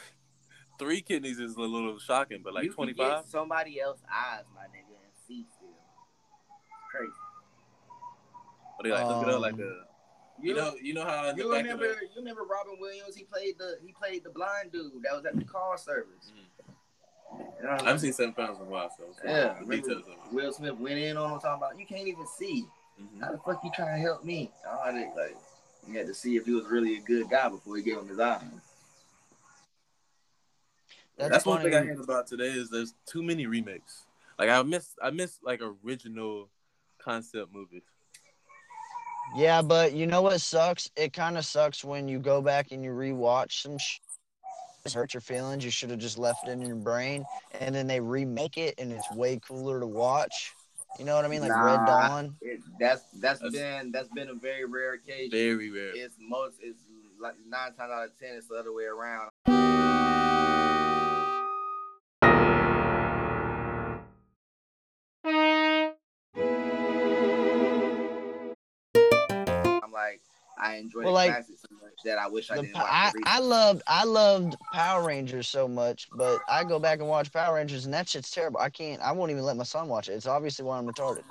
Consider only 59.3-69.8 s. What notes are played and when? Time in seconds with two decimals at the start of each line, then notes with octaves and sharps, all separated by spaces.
59.47 D#2 B3 F#4 G4 D#6
62.22 D#1 B1 A#2 D#6 A#6
65.25 D#4
66.37 A#3 B3 D#4 E4 G#4 B4
68.95 A#4
69.11 D5
69.29 G3
69.47 F2
69.64 F4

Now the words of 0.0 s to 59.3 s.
Three kidneys is a little shocking, but like you could twenty get five. somebody else eyes, my nigga, and see still. Crazy. Or they like look it up like Um, a. You know, you know how in the You remember? the, You remember Robin Williams? He played the. He played the blind dude that was at the car service. You know, I haven't seen Seven Pounds in a while, so Yeah, the details of. Will Smith went in on him talking about you can't even see. Mhm. How the fuck you trying to help me? I did like. You had to see if he was really a good guy before he gave him his eyes. That's, That's one thing I hate about today is there's too many remakes. Like I miss I miss like original concept movies. Yeah, but you know what sucks? It kind of sucks when you go back and you rewatch some sh- hurt your feelings. You should have just left it in your brain, and then they remake it, and it's way cooler to watch. You know what I mean? Like Red Dawn. It, that's that's That's- been that's been a very rare occasion. Very rare. It's most it's like nine times out of ten it's the other way around.